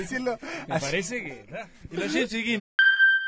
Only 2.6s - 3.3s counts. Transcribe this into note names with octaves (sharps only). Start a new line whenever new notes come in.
G6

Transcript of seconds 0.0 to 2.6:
decirlo. Me Así- parece que. Y los Gypsy King,